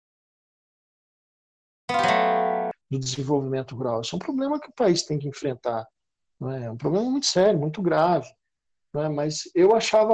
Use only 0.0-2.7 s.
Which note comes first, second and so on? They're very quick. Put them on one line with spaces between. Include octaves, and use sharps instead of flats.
B3 F4 G4 F#3 A3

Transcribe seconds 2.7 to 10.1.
do desenvolvimento rural. Isso é um problema que o país tem que enfrentar. É? é um problema muito sério, muito grave. É? Mas eu achava